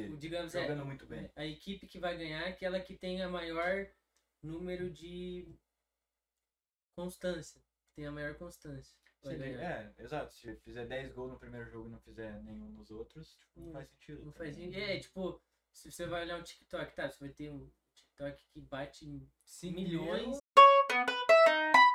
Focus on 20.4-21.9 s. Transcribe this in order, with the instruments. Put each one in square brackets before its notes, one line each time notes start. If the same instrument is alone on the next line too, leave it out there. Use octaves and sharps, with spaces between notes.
[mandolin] C#5
B3
B4
E5
D#4
B5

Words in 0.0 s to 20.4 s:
tipo, digamos, é, jogando muito bem. a equipe que vai ganhar é aquela que tem a maior número de constância. Tem a maior constância. Se- é, exato. Se fizer 10 gols no primeiro jogo e não fizer nenhum nos outros, tipo, não Não- faz sentido. Não tá faz sentido. É, tipo, se você vai olhar um TikTok, tá? Você vai ter um TikTok que bate em. Cinco Milhões.